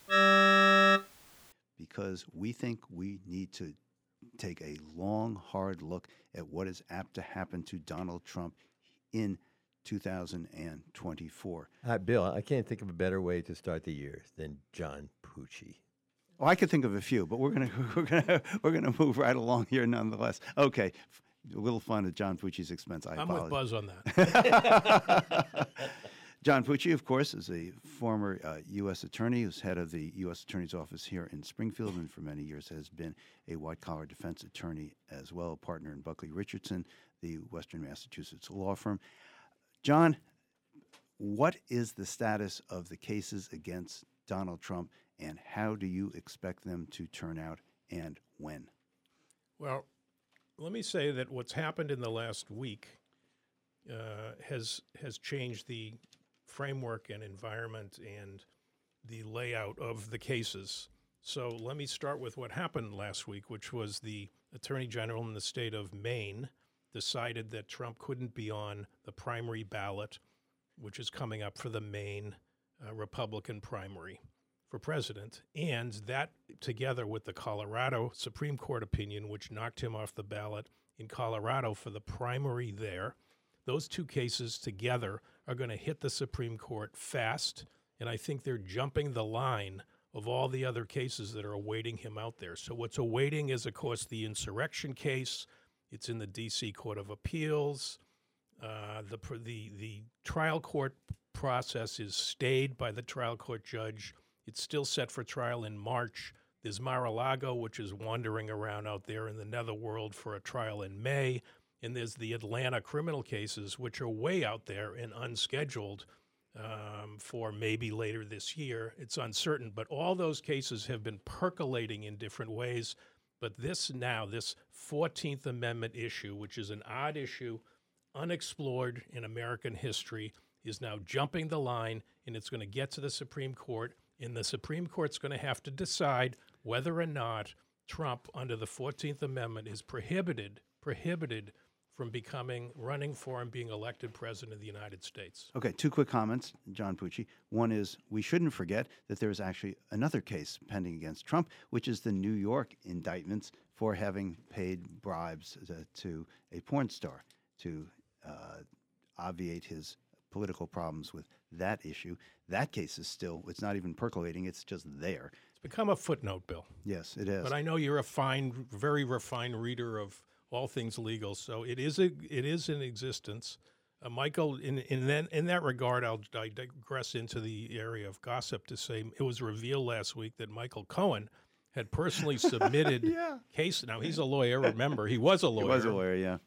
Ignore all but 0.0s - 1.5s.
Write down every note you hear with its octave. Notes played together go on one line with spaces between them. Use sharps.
G3 D5 E6 G#6 A#6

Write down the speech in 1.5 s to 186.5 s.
because we think we need to take a long, hard look at what is apt to happen to Donald Trump in 2024. Uh, Bill, I can't think of a better way to start the year than John Pucci. Oh, I could think of a few, but we're gonna we're gonna we're gonna move right along here nonetheless. Okay, a little fun at John Pucci's expense. I I'm apologize. with Buzz on that. John Pucci, of course, is a former uh, U.S. attorney who's head of the U.S. Attorney's Office here in Springfield, and for many years has been a white collar defense attorney as well, a partner in Bulkley Richardson, the Western Massachusetts law firm. John, what is the status of the cases against Donald Trump, and how do you expect them to turn out, and when? well, let me say that what's happened in the last week uh, has has changed the framework and environment and the layout of the cases. So let me start with what happened last week, which was the Attorney General in the state of Maine decided that Trump couldn't be on the primary ballot, which is coming up for the Maine uh, Republican primary for president. And that, together with the Colorado Supreme Court opinion, which knocked him off the ballot in Colorado for the primary there, those two cases together are going to hit the Supreme Court fast. And I think they're jumping the line of all the other cases that are awaiting him out there. So, what's awaiting is, of course, the insurrection case. It's in the D.C. Court of Appeals. Uh, the, the, the trial court process is stayed by the trial court judge. It's still set for trial in March. There's Mar-a-Lago, which is wandering around out there in the netherworld for a trial in May. And there's the Atlanta criminal cases, which are way out there and unscheduled um, for maybe later this year. It's uncertain, but all those cases have been percolating in different ways. But this now, this 14th Amendment issue, which is an odd issue, unexplored in American history, is now jumping the line and it's going to get to the Supreme Court. And the Supreme Court's going to have to decide whether or not Trump, under the 14th Amendment, is prohibited, prohibited from becoming, running for and being elected president of the United States. Okay, two quick comments, John Pucci. One is we shouldn't forget that there is actually another case pending against Trump, which is the New York indictments for having paid bribes to, to a porn star to uh, obviate his political problems with that issue. That case is still, it's not even percolating, it's just there. It's become a footnote, Bill. Yes, it is. But I know you're a fine, very refined reader of all things legal, so it is a, it is in existence. Uh, Michael, in in that in that regard, I'll I digress into the area of gossip to say it was revealed last week that Michael Cohen had personally submitted case. Now he's a lawyer. Remember, he was a lawyer. he was a lawyer, yeah.